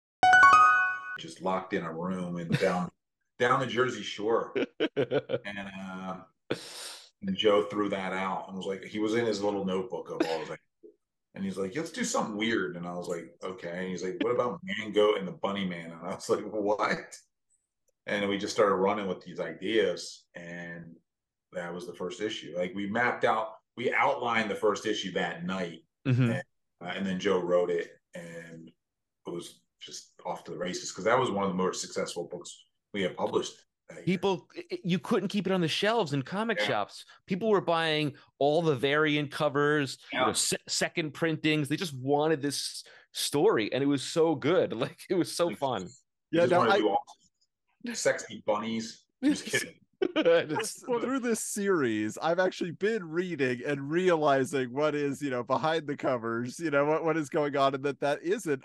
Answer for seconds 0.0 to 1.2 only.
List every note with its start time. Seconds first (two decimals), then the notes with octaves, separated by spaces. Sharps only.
0.23 F#5
0.33 F#6
0.43 C#6
0.53 D#6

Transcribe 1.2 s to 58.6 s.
just locked in a room and down down the Jersey Shore, and uh, and Joe threw that out and was like, he was in his little notebook of all of And he's like, let's do something weird. And I was like, okay. And he's like, what about Man Goat and the Bunny Man? And I was like, what? and we just started running with these ideas and that was the first issue like we mapped out we outlined the first issue that night mm-hmm. and, uh, and, then joe wrote it and it was just off to the races because that was one of the most successful books we had published people you couldn't keep it on the shelves in comic yeah. shops people were buying all the variant covers yeah. you know, se- second printings they just wanted this story and it was so good like it was so fun yeah no, I, sexy bunnies. Just kidding. through this series, I've actually been reading and realizing what is, you know, behind the covers, you know, what, what is going on, and that that isn't